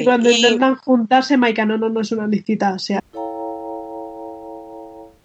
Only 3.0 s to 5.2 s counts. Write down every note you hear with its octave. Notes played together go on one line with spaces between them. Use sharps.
E4 A4 C#5 F5 G5 A#5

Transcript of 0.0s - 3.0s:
Y cuando intentan juntarse, Maika, no, no, no es una cita, o sea...